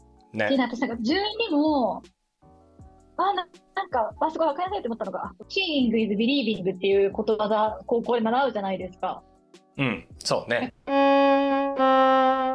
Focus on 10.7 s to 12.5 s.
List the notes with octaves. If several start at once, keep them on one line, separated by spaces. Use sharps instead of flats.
C#4
C4